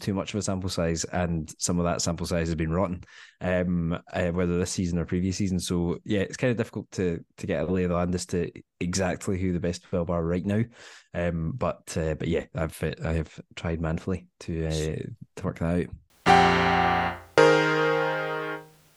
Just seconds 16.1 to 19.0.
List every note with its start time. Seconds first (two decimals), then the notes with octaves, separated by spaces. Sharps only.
16.26 A#1 F2 G4 F#5 G5
17.38 D#3 G#4 A#4 C5